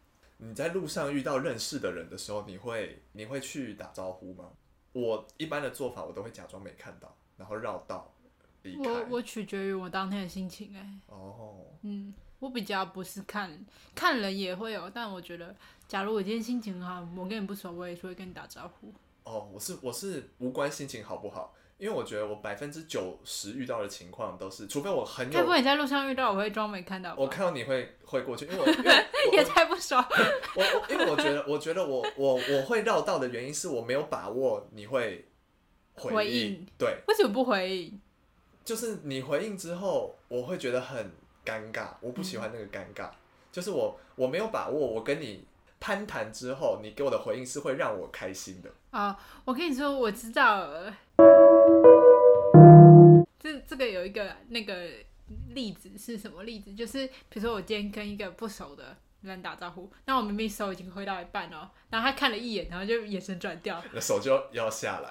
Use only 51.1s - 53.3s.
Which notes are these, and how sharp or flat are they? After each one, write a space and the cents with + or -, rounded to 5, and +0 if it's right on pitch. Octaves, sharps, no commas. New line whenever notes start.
E4 +0 C#5 +25
B4 +0 D5 +25
D#3 +0 F#3 +40 F4 -15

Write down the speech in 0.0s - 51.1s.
你在路上遇到认识的人的时候，你会你会去打招呼吗？我一般的做法，我都会假装没看到，然后绕道离开。我我取决于我当天的心情哎、哦，嗯，我比较不是看看人也会有，但我觉得，假如我今天心情很好，我跟你不熟，我也是会跟你打招呼。哦，我是我是无关心情好不好，因为我觉得我百分之九十遇到的情况都是，除非我很有该不会你在路上遇到我会装没看到吧？我看到你会会过去，因为我 因为我也太不熟。我我因为我觉得我觉得我我我会绕道的原因是我没有把握你会回应，应。对，为什么不回应？就是你回应之后，我会觉得很尴尬，我不喜欢那个尴尬，就是我我没有把握，我跟你攀谈之后，你给我的回应是会让我开心的，啊、我跟你说，我知道了，